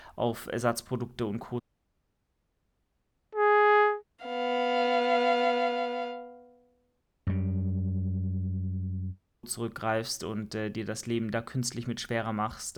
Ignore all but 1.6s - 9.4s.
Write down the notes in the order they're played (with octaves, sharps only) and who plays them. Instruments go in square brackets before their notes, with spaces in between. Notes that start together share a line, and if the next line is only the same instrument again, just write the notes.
[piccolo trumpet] G#4
[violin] B3 F5
[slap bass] F#2 G3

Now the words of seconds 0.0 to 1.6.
auf Ersatzprodukte und Co.